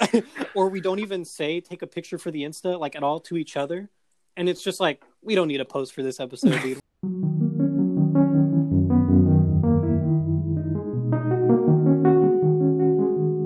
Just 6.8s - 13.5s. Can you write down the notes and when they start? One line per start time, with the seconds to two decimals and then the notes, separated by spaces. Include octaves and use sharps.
7.03 F#3
7.23 D#3
7.41 A#3
7.60 C#4
7.78 F#3
7.97 D#3
8.15 C#4
8.34 D#3
8.53 E3
8.71 F#2
8.90 B3
9.08 F#2
9.26 D#3
9.46 E2
9.64 A#3
9.83 E4
10.01 D#3
10.20 F#2
10.38 G#3
10.57 D#4
10.75 G#3
10.93 B2
11.13 D#4
11.31 F#4
11.50 A#3
11.68 D#3
11.86 C#4
12.05 F#4
12.23 G#3
12.42 D#3
12.60 C#4
12.79 F#4
12.99 G#3
13.16 D#3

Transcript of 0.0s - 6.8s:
or we don't even say take a picture for the Insta like at all to each other, and it's just like we don't need a post for this episode, dude.